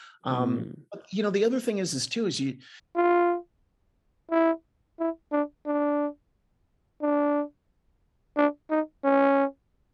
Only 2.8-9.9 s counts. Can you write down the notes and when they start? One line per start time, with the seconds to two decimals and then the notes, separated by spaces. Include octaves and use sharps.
2.96 F4
4.31 E4
4.99 E4
5.32 D4
5.67 D4
7.02 D4
8.37 D4
8.71 D#4
9.04 C#4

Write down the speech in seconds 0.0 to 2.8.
Um, Mm. but, you know, the other thing is, is too, is you,